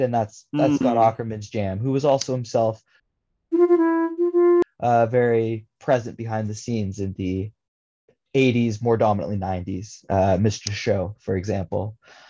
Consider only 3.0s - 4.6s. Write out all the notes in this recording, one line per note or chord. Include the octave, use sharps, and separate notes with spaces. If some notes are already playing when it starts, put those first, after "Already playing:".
E4
F4
F4
E4
F4
F4